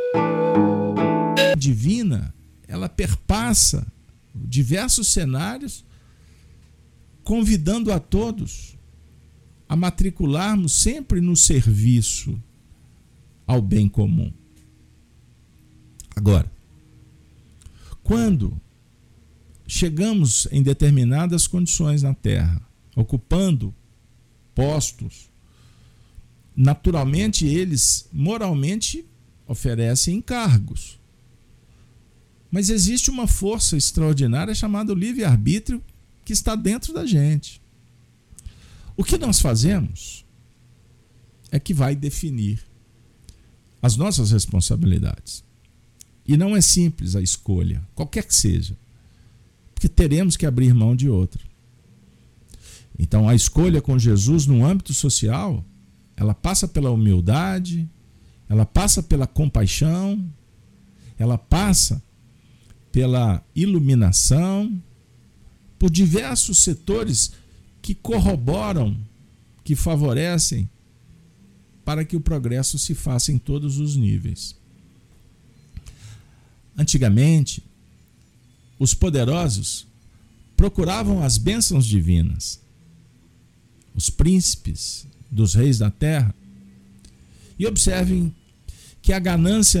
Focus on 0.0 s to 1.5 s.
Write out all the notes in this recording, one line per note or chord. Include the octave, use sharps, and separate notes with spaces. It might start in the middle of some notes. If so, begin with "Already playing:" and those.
Already playing: B4
E3 A3 D4
G#2
E3 A3 D4
C#5